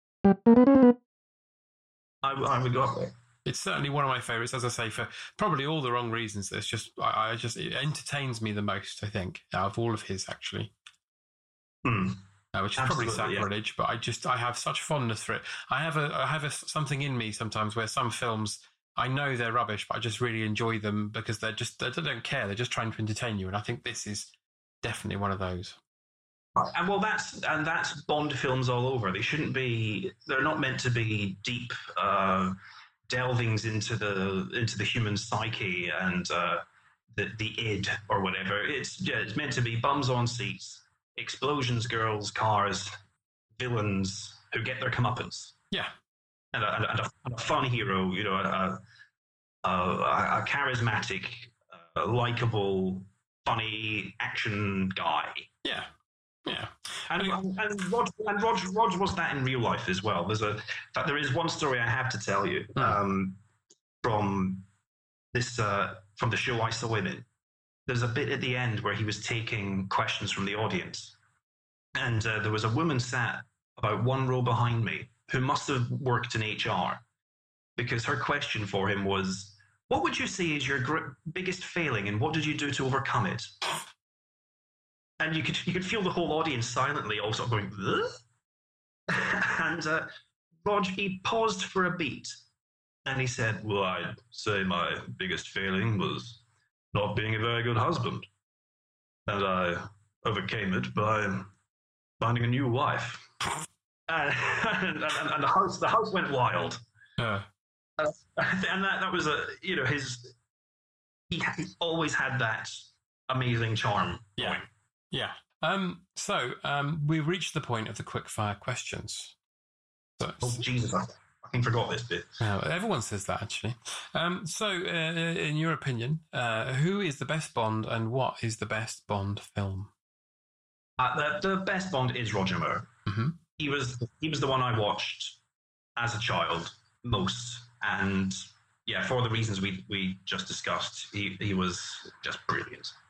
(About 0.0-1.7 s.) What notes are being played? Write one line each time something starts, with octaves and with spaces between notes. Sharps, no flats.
G3
A#3
B3
C#4
C4
B3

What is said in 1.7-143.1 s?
I, I would go up there. It's certainly one of my favorites, as I say, for probably all the wrong reasons. It's just I, I just it entertains me the most. I think out of all of his actually. Hmm. uh, which is probably Absolutely, yeah. sacrilege, but I just I have such fondness for it. I have a I have a, something in me sometimes where some films I know they're rubbish, but I just really enjoy them because they're just they don't care. They're just trying to entertain you, and I think this is definitely one of those. And well, that's and that's Bond films all over. They shouldn't be. They're not meant to be deep uh, delvings into the into the human psyche and uh, the the id or whatever. It's yeah, it's meant to be bums on seats, explosions, girls, cars, villains who get their comeuppance, Yeah, and a, and a, and a fun hero. You know, a, a, charismatic, uh, likable, funny action guy. yeah, yeah. And, and Rog, and Rog, Rog was that in real life as well. There's a, fact, there is one story I have to tell you um, from this uh, from the show I saw him in. There's a bit at the end where he was taking questions from the audience, and uh, there was a woman sat about one row behind me who must have worked in HR because her question for him was, "What would you say is your gr- biggest failing, and what did you do to overcome it?" And you could you could feel the whole audience silently also going, "Huh?" and uh, he paused for a beat and he said, Well, I'd say my biggest failing was not being a very good husband. And I overcame it by finding a new wife. And, and, and, and the, house, the house went wild. Yeah. Uh, and that, that was a, you know, his, he, he always had that amazing charm. Yeah. going. Yeah. Um, so um, we reached the point of the quick fire questions. So, Oh, Jesus, I fucking forgot this bit. Yeah, everyone says that actually. Um, so, uh, in your opinion, uh, who is the best Bond, and what is the best Bond film? Uh, the, the best Bond is Roger Moore. Mhm. He was he was the one I watched as a child most, and yeah, for the reasons we we just discussed, he he was just brilliant.